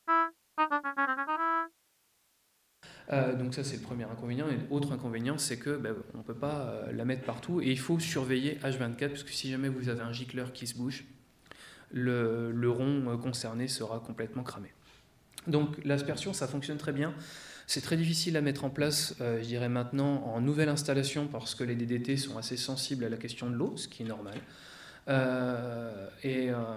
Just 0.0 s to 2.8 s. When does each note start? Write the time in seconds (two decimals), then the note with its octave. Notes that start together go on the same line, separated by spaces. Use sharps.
0.08 E4
0.58 D#4
0.71 D4
0.84 C#4
0.98 C#4
1.07 C4
1.17 C#4
1.27 D#4
1.37 E4